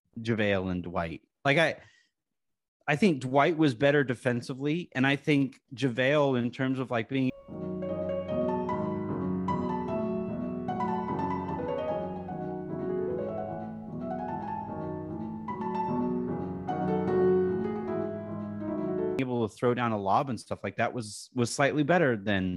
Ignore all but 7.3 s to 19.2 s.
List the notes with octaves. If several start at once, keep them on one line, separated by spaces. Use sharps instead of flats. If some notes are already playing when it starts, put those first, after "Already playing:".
Already playing: C#5
F#2 D#3 F#3
C#5
F#2 E3 D#5
C#5
E2 B2 F#3 D#5
A5
G#2 D#3 F#3 B5
F#2 C#3 F#3
E2 B2 F#3 B5
A5
A2 E5
F#3
E2 B2 F#3
A2 F#3 F#5
B5
A5
F#2 C#3 E3 B5
A5
B5
E2 C#3 E3 A5
B4
C#5
D#5
F#2 E3 G#5
G#5
F#2 D#3 F#3 F#5
E2 C#3 F#3 E4
F#4
G#4
A4
G#2 E3 B4
C#5
E5
F#5
A2 E3
E2 B2 F#3
E5
F#5
G#5
G#2 E3 A5
G#5
A5
F#2 D#3 F#3
A2 E3
A2 F#3 B5
A5
A5
E2 B2 F#3
F#2 C#3 E3
F#2 D#3 F#3 F#5
A4
F#2 C#3 F#3 F#4
A2 E3
G#4
F#4
G#2 E3 E4
G#2 E3
D#4
G#2 D#3 F#3 E4
E4
F#4
A4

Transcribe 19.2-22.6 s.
able to throw down a lob and stuff like that, was was slightly better than,